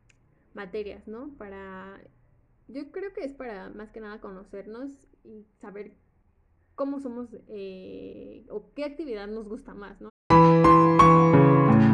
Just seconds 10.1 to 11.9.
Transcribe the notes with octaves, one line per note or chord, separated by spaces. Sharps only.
E3 B5
E3 C6
E3 C#6
C#3
A2